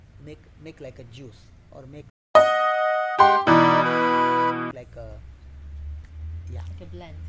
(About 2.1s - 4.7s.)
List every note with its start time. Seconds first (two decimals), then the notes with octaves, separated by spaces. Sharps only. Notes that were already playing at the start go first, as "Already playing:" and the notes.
2.35 D#5 F#5
3.19 G#3 G4 F#5 G5 C6
3.47 B2 E3 D#4 D5 B5
3.85 B4 B5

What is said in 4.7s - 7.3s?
like a yeah Like a blend.